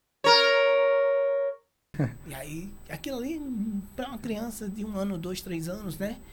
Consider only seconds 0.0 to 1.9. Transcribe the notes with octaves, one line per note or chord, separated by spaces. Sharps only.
A#4 C#5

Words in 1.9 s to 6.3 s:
e aí, aquilo ali, para uma criança de um ano, dois, três anos, né?